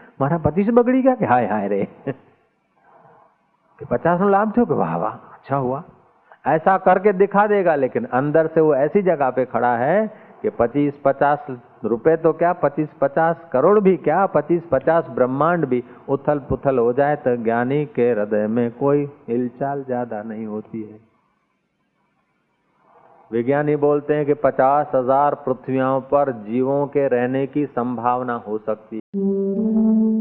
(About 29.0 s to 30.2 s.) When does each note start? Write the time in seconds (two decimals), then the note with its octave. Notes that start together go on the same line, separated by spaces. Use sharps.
29.14 G3
29.57 A3